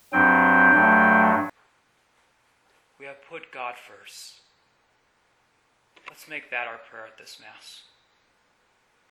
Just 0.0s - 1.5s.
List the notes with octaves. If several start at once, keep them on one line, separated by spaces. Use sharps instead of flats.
G2 F#3 C4 G5
G2 F#3 A3